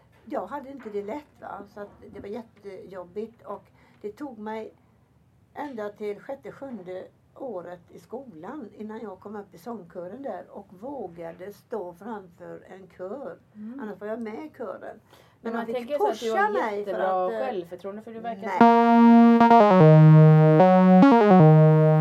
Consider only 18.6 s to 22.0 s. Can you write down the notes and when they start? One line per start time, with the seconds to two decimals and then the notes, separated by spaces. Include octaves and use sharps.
18.61 A#3
19.40 A#3
19.50 A#3
19.60 G#3
19.71 F#3
19.80 D#3
20.60 F#3
21.02 C#4
21.12 A#3
21.21 G#3
21.30 F#3
21.40 D#3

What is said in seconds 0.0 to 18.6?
jag hade inte det lätt. Va? Så att det var jättejobbigt och det tog mig ända till sjätte, sjunde året i skolan innan jag kom upp i sångkören där och vågade stå framför en kör. Annars var jag med i kören. Men Men man tänker så att du har mig för jättebra att... eh, självförtroende för du verkar nej.